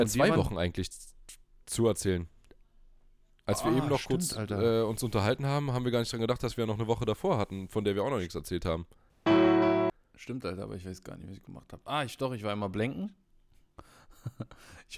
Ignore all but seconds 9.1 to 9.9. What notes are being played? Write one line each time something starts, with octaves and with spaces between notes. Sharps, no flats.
A2 F#3 E4
F#4
E4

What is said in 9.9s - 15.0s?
Stimmt, Alter, aber ich weiß gar nicht, was ich gemacht habe. Ah, ich doch, ich war einmal blenken. ich